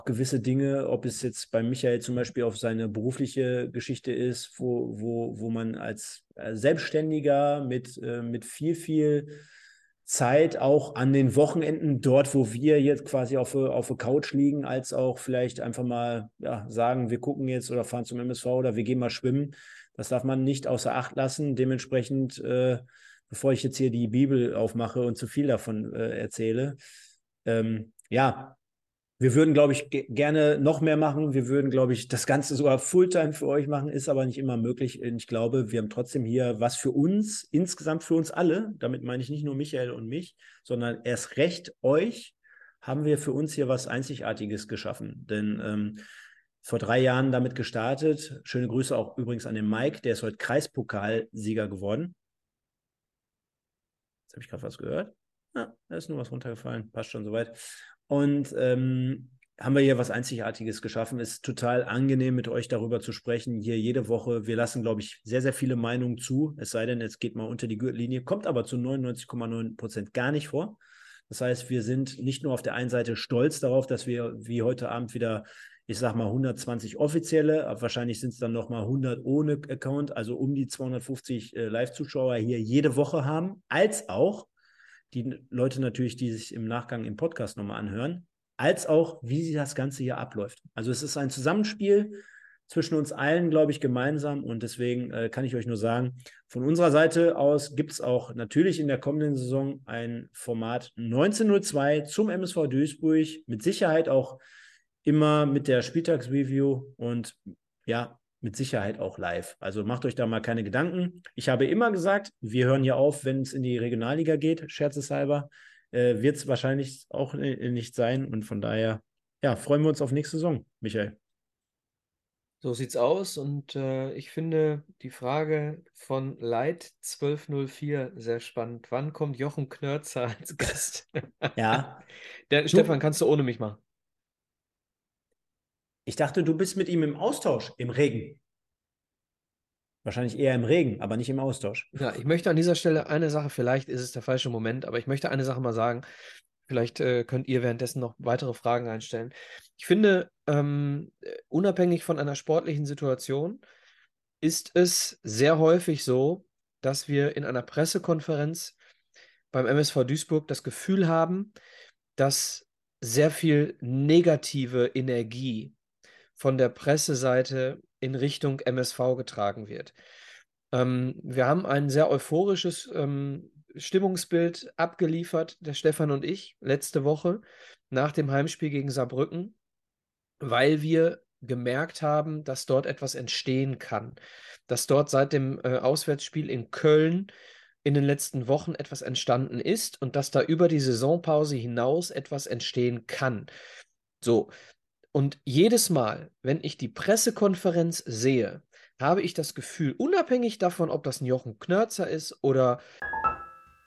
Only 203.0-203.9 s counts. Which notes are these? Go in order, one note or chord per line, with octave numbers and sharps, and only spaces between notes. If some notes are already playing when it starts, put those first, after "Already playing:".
G#6
A5
E6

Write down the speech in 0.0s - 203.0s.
gewisse Dinge, ob es jetzt bei Michael zum Beispiel auf seine berufliche Geschichte ist, wo, wo, wo man als äh, Selbstständiger mit, äh, mit viel, viel Zeit auch an den Wochenenden, dort, wo wir jetzt quasi auf, auf der Couch liegen, als auch vielleicht einfach mal ja, sagen, wir gucken jetzt oder fahren zum MSV oder wir gehen mal schwimmen, das darf man nicht außer Acht lassen. Dementsprechend, äh, bevor ich jetzt hier die Bibel aufmache und zu viel davon äh, erzähle, ähm, ja, wir würden, glaube ich, gerne noch mehr machen. Wir würden, glaube ich, das Ganze sogar Fulltime für euch machen, ist aber nicht immer möglich. Ich glaube, wir haben trotzdem hier was für uns, insgesamt für uns alle. Damit meine ich nicht nur Michael und mich, sondern erst recht euch haben wir für uns hier was Einzigartiges geschaffen. Denn ähm, vor drei Jahren damit gestartet. Schöne Grüße auch übrigens an den Mike, der ist heute Kreispokalsieger geworden. Jetzt habe ich gerade was gehört. Ja, da ist nur was runtergefallen. Passt schon soweit. Und ähm, haben wir hier was Einzigartiges geschaffen. Ist total angenehm, mit euch darüber zu sprechen. Hier jede Woche. Wir lassen, glaube ich, sehr, sehr viele Meinungen zu. Es sei denn, es geht mal unter die Gürtellinie. Kommt aber zu 99,9 Prozent gar nicht vor. Das heißt, wir sind nicht nur auf der einen Seite stolz darauf, dass wir wie heute Abend wieder ich sag mal 120 offizielle, wahrscheinlich sind es dann noch mal 100 ohne Account, also um die 250 äh, Live-Zuschauer hier jede Woche haben, als auch die Leute natürlich, die sich im Nachgang im Podcast nochmal anhören, als auch, wie das Ganze hier abläuft. Also es ist ein Zusammenspiel zwischen uns allen, glaube ich, gemeinsam. Und deswegen äh, kann ich euch nur sagen, von unserer Seite aus gibt es auch natürlich in der kommenden Saison ein Format 1902 zum MSV Duisburg. Mit Sicherheit auch immer mit der Spieltagsreview und ja, mit Sicherheit auch live. Also macht euch da mal keine Gedanken. Ich habe immer gesagt, wir hören hier auf, wenn es in die Regionalliga geht, scherzeshalber. Äh, Wird es wahrscheinlich auch nicht sein. Und von daher, ja, freuen wir uns auf nächste Saison, Michael. So sieht's aus. Und äh, ich finde die Frage von Light 1204 sehr spannend. Wann kommt Jochen Knörzer als Gast? Ja. Der, Stefan, kannst du ohne mich machen? Ich dachte, du bist mit ihm im Austausch im Regen. Wahrscheinlich eher im Regen, aber nicht im Austausch. Ja, ich möchte an dieser Stelle eine Sache, vielleicht ist es der falsche Moment, aber ich möchte eine Sache mal sagen. Vielleicht äh, könnt ihr währenddessen noch weitere Fragen einstellen. Ich finde, ähm, unabhängig von einer sportlichen Situation, ist es sehr häufig so, dass wir in einer Pressekonferenz beim MSV Duisburg das Gefühl haben, dass sehr viel negative Energie von der Presseseite in Richtung MSV getragen wird. Ähm, wir haben ein sehr euphorisches ähm, Stimmungsbild abgeliefert, der Stefan und ich, letzte Woche nach dem Heimspiel gegen Saarbrücken, weil wir gemerkt haben, dass dort etwas entstehen kann, dass dort seit dem äh, Auswärtsspiel in Köln in den letzten Wochen etwas entstanden ist und dass da über die Saisonpause hinaus etwas entstehen kann. So, und jedes Mal, wenn ich die Pressekonferenz sehe, habe ich das Gefühl, unabhängig davon, ob das ein Jochen Knörzer ist oder,